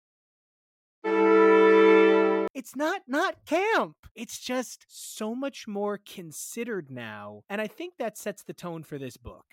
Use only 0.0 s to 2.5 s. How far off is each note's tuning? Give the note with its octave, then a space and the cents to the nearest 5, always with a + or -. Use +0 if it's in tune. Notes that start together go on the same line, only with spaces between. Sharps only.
G3 +0 E4 +0 A4 +0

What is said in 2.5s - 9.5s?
It's not not camp. It's just so much more considered now. And I think that sets the tone for this book.